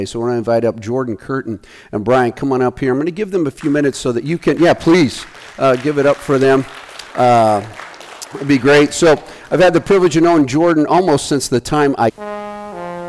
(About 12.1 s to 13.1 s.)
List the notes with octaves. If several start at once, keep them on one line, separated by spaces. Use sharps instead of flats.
G#3
F3